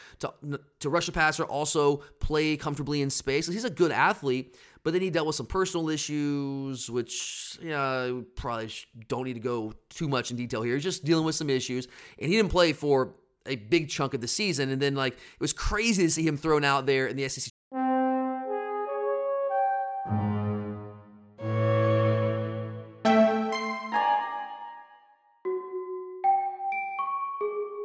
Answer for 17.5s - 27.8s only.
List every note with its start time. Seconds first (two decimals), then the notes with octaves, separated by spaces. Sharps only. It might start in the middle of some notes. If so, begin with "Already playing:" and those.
17.74 C4
18.48 G#4
18.87 C#5
19.50 G5
20.08 G#2
21.41 A2 E3 C#5
23.05 A3 E5 G5
23.52 C6 C7
23.92 D5 G#5 A#5
25.45 F#4
26.24 G5
26.72 D7
26.99 C#6
27.41 G#4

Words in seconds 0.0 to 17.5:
to, to rush the passer, also play comfortably in space. He's a good athlete. But then he dealt with some personal issues, which you know, probably don't need to go too much in detail here. He's just dealing with some issues, and he didn't play for a big chunk of the season. And then, like, it was crazy to see him thrown out there in the SEC